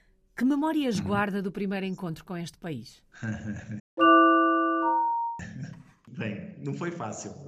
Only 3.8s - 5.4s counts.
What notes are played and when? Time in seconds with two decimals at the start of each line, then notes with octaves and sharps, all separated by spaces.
3.97 E4 C5 E5 D6 F#6 F7
4.82 A#5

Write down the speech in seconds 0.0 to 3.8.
Que memórias uhum. guarda do primeiro encontro com este país?